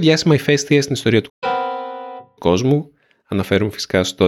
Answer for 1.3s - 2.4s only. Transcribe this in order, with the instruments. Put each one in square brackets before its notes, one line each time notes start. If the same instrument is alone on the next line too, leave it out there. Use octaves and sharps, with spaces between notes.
[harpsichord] B3 C4 A#4 B4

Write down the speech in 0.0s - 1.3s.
διάσημα ηφαίστεια στην ιστορία του